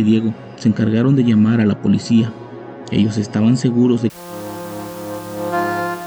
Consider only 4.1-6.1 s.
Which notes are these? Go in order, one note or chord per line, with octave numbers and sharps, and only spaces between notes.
F3
G#2
F3
G#2
F3
G#2
F3
G#2
F3
G#2 F4
F3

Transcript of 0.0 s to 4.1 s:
y Diego se encargaron de llamar a la policía. Ellos estaban seguros de